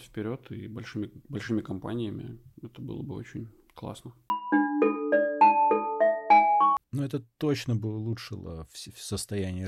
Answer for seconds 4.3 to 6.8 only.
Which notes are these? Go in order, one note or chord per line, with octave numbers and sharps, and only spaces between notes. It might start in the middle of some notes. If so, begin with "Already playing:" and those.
Already playing: B5
D4
A4
D5
A5
A4
E5
G#5
C#6